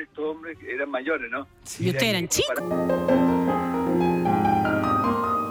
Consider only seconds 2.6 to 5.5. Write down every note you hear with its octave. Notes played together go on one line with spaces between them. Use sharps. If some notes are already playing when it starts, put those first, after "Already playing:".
Already playing: F3 G#4 D5
F2 D#5
C5
F2 C5
A#4
C4 G#4
A#4
F3
G#5
G#2 G5
G5
D#4 F6
D#6
A#3 C6
D#6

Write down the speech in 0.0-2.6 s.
estos hombres que eran mayores, ¿no? Sí. ¿Y ustedes de eran chicos